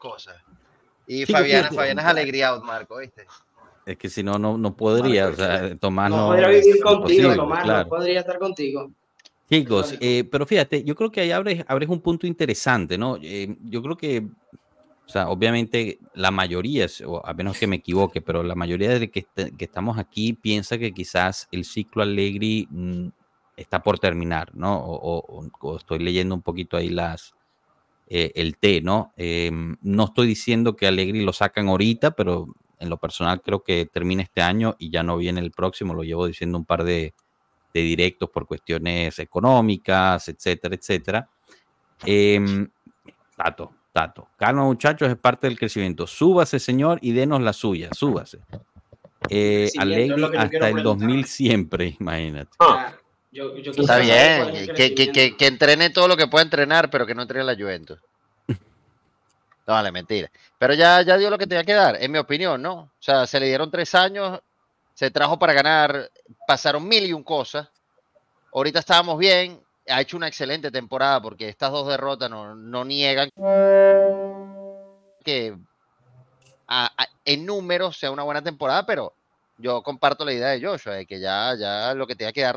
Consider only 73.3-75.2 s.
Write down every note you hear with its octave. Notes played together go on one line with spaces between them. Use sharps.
G3